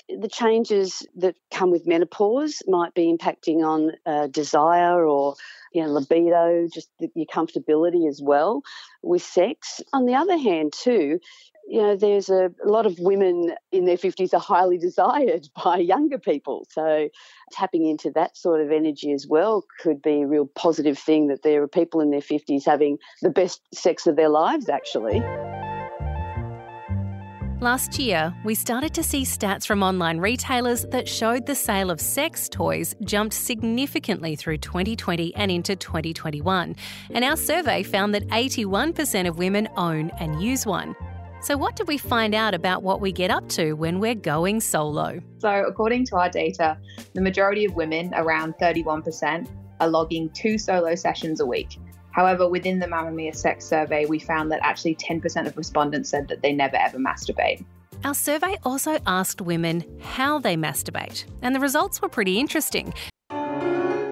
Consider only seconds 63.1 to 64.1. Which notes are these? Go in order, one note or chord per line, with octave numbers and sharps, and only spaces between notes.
D2 D4
C#3
D2 F4
C#3 F#4
G#4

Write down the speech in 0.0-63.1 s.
The changes that come with menopause might be impacting on uh, desire or you know, libido, just the, your comfortability as well with sex. On the other hand, too, you know, there's a, a, lot of women in their 50s are highly desired by younger people. So tapping into that sort of energy as well could be a real positive thing that there are people in their 50s having the best sex of their lives, actually. Last year, we started to see stats from online retailers that showed the sale of sex toys jumped significantly through 2020 and into 2021. And our survey found that 81% of women own and use one. So, what did we find out about what we get up to when we're going solo? So, according to our data, the majority of women, around 31%, are logging two solo sessions a week. However, within the Mamamia sex survey, we found that actually 10% of respondents said that they never ever masturbate. Our survey also asked women how they masturbate, and the results were pretty interesting,